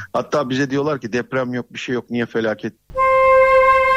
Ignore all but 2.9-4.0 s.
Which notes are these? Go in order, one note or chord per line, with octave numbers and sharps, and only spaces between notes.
C5